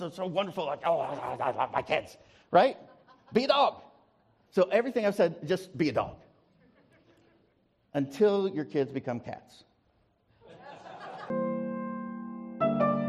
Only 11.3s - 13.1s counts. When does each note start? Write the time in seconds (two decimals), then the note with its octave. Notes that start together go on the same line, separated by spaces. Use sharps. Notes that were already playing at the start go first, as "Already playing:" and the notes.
Already playing: E3 G3 A#3 C5 C6
12.60 D3 G3 A#3 E5 E6
12.80 D5 D6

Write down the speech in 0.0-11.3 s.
It's so wonderful. Like, oh, I, I love my kids. Right? Be a dog. So everything I've said, just be a dog. Until your kids become cats.